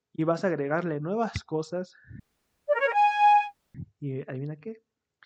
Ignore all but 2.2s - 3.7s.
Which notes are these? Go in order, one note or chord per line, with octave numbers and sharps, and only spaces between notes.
D5
A#4
C#5
A#4
G#5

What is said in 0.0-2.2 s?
Y vas a agregarle nuevas cosas